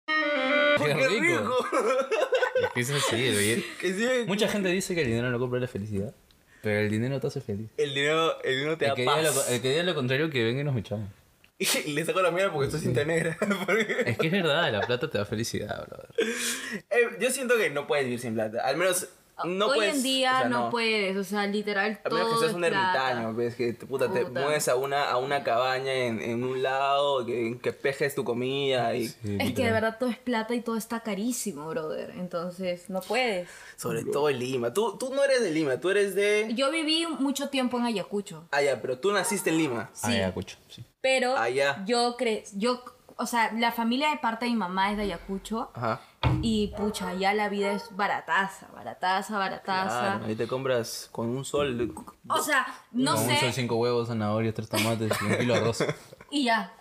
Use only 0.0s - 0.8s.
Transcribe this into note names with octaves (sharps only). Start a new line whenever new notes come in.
D#4
D4
C4
D4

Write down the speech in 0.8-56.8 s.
qué, rico. rico. Es que es así, sí, Mucha gente dice que el dinero no compra la felicidad, pero el dinero te hace feliz. el dinero, el dinero te El da que, diga paz. lo, el que diga lo contrario, que venga y nos echamos. Y le saco la mierda porque estoy cinta negra. Es que es verdad, la plata te da felicidad, brother. Eh, yo siento que no puedes vivir sin plata. Al menos no Hoy puedes. en día o sea, no, puedes, o sea, literal A todo menos que seas es un plata. ermitaño, ves que te- puta, te Puta. mueves a una, a una cabaña en, en un lado, que, que pejes tu comida y Sí, Es que de verdad todo es plata y todo está carísimo, brother. Entonces, no puedes. sobre todo en Lima. Tú, tú no eres de Lima, tú eres de... Yo viví mucho tiempo en Ayacucho. Ah, ya, pero tú naciste en Lima. Ah, Sí. ya, escucho, sí. Pero Allá. yo cre yo, o sea, la familia de parte de mi mamá es de Ayacucho. Ajá. Y pucha, allá la vida es barataza, barataza, barataza. Claro, ahí te compras con un sol. O sea, no Con un sol, sé. cinco huevos, zanahorias, tres tomates y un kilo de arroz. Y ya.